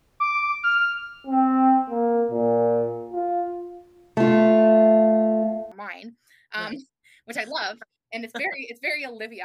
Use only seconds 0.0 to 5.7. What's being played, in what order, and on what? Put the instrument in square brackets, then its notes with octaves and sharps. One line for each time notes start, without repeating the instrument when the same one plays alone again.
[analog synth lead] D6
F6
[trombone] C4
A#3
A#2
F4
[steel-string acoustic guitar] A3 F4